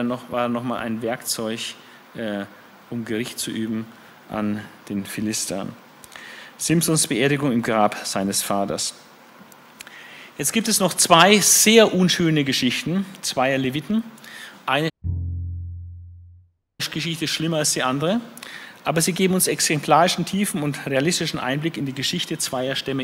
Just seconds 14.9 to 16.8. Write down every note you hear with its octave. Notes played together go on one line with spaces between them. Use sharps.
F2 C3 D#3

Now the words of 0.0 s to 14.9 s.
noch, war er nochmal ein Werkzeug, äh, um Gericht zu üben an den Philistern. Simsons Beerdigung im Grab seines Vaters. Jetzt gibt es noch zwei sehr unschöne Geschichten zweier Leviten. Eine